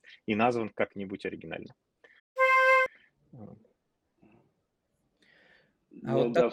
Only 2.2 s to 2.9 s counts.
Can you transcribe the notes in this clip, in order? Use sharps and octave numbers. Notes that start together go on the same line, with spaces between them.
C5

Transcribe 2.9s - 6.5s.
А ну, вот да, так...